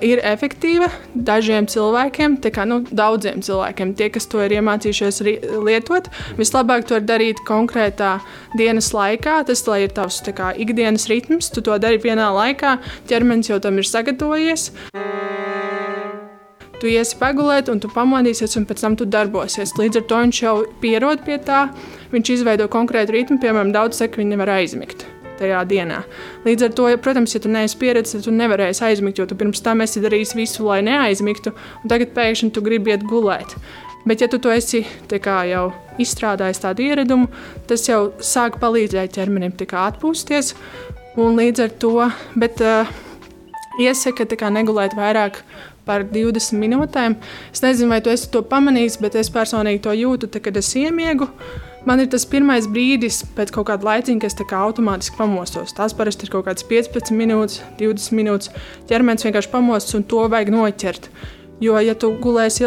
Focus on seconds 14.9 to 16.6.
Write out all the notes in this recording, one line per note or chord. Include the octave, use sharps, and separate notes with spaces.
G3 G#3 G#4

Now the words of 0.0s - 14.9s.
ir efektīva dažiem cilvēkiem, kā nu, daudziem cilvēkiem. Tie, kas to ir iemācījušies lietot, vislabāk to darīt konkrētā dienas laikā. Tas ir tavs kā, ikdienas ritms, tu to dari vienā laikā, ķermenis jau tam ir sagatavojies.